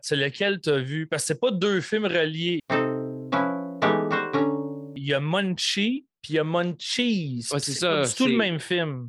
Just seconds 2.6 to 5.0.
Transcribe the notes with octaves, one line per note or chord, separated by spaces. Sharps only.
C3 C4 D#4 A4
F3 C#4 E4 B4
E3 G#3 A3 B3 D#4 G4
G3 F#4 C5
D3 C#4 A#5